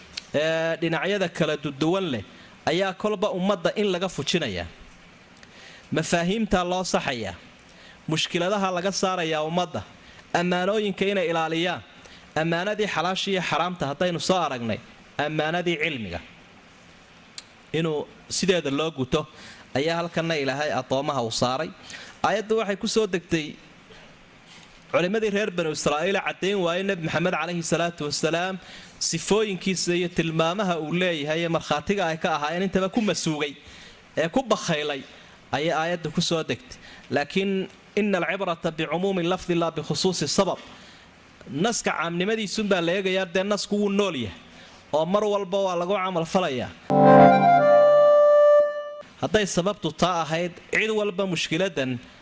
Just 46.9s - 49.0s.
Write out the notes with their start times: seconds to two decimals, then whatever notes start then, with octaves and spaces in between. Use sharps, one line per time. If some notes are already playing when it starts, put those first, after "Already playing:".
Already playing: D3 G3 C4
47.03 C5
47.17 F5
47.30 G5
47.40 G5
47.45 F5
47.59 D5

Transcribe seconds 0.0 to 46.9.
ee dhinacyada kala duduwan leh ayaa kolba ummadda in laga fujinayaa mafaahiimtaa loo saxayaa mushkiladaha laga saarayaa ummadda. Ammaanooyinka inay ilaaliyaan. Ammaanadii xalaasha iyo xaraamta haddaynu soo aragnay. Ammaanadii cilmiga. Inuu sideeda loo guto ayaa halkanna ilaahay addoomaha uu saaray. Aayaddu waxay ku soo degtay culimmadii reer banu israa'iil caddayn waayey nebi maxamed calayhi salaatu wasalaam sifooyinkiisa iyo tilmaamaha uu leeyahay ee markhaatiga ay ka ahaayeen intaba ku masuugay ee ku bakhaylay ayay aayadda ku soo degtay. Laakiin ina alcibrata bicumuumi lafdi laa bikhusuusi sabab. Naska caamnimadiisunbaa la eegayaa dee nasku wuu nool yahay. Oo mar walba waa lagu camalfalayaa